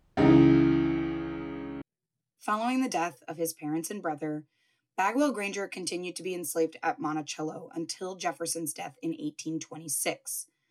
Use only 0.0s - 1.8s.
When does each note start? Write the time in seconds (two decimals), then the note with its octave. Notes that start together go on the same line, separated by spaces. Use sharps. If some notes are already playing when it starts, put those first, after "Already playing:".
0.17 C#2 C#3 E3 D#4